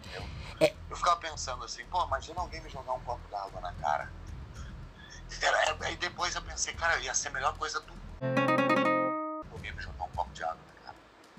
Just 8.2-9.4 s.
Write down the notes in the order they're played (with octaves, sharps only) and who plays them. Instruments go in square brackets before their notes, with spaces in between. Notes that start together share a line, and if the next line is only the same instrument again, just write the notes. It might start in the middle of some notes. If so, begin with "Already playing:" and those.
Already playing: [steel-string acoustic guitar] C3 F3 A3 C4
[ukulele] C#4
D#4
C#4
D#4
C#4
D#4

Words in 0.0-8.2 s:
Eu, é... eu ficava pensando assim, pô, imagina alguém me jogar um copo d'água na cara. Aí depois eu pensei, cara, ia ser a melhor coisa do mundo